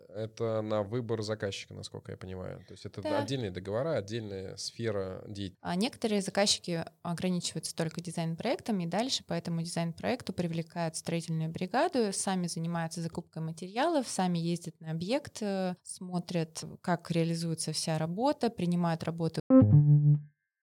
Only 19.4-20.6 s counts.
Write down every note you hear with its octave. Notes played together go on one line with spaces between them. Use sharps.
C4
G#2
D3